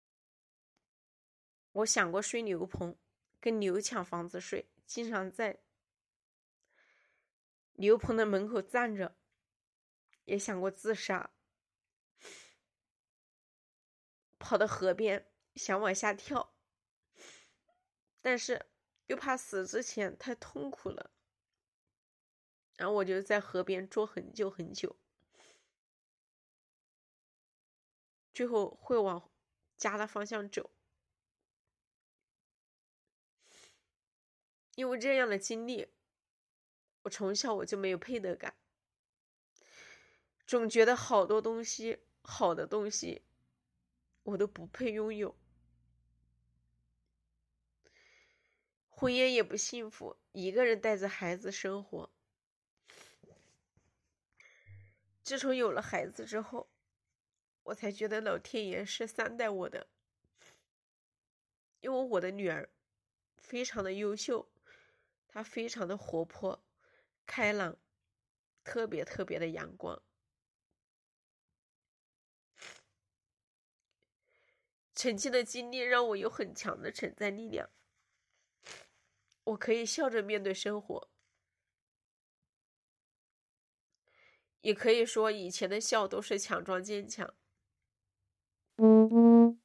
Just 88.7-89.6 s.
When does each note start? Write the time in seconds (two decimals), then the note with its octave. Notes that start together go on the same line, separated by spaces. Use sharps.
88.80 A3
89.11 A#3